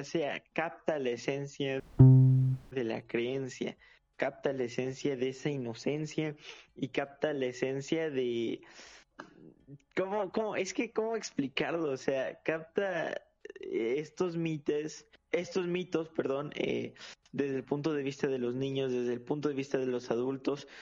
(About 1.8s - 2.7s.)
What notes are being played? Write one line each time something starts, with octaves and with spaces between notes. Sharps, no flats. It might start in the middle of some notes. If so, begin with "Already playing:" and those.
C3